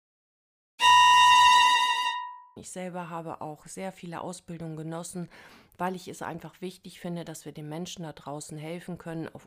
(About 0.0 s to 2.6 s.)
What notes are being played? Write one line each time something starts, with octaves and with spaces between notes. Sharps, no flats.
A#5 B5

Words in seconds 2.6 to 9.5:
Ich selber habe auch sehr viele Ausbildungen genossen, weil ich es einfach wichtig finde, dass wir den Menschen da draußen helfen können auf